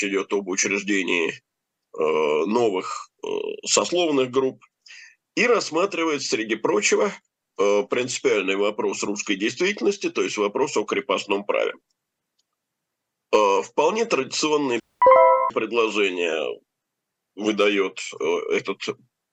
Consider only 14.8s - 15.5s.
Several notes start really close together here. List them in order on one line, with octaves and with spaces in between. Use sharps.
B5 C5 C6 E5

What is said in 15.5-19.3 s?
предложения выдает э, этот